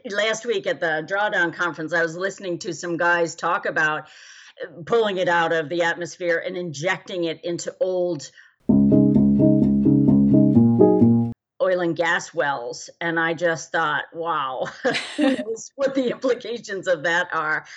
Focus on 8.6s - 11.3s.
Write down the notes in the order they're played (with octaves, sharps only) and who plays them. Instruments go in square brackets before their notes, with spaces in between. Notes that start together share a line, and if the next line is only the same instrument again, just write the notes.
[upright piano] C#2
C#3 G#3 D#4
C#2
C#3 G#3 D#4
C#2
C#3 G#3 D#4
C#2
C#3 G#3 D#4
A#2
F#3 D#4 G#4
A#2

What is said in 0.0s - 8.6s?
Last week at the Drawdown Conference, I was listening to some guys talk about pulling it out of the atmosphere and injecting it into old